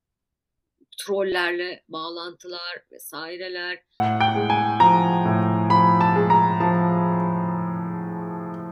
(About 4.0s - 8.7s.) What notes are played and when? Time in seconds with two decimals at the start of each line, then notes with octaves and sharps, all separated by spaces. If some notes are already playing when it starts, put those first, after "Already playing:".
Already playing: A2 F#5
4.20 G5
4.35 G#3
4.50 G#5
4.80 F3 A#5
5.25 A2
5.70 F3 B5
6.01 A5
6.15 G#3
6.30 A#5
6.60 F3 A5